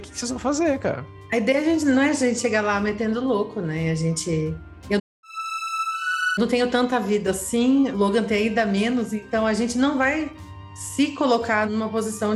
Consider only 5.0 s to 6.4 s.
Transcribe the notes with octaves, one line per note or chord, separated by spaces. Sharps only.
E6
F#6